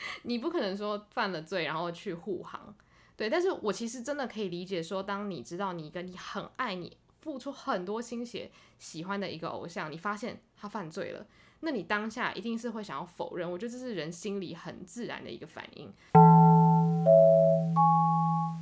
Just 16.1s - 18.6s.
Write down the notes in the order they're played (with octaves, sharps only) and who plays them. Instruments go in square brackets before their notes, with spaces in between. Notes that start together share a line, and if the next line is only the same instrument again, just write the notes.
[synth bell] E3 [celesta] A5
[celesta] C#5 E5
G#5 C#6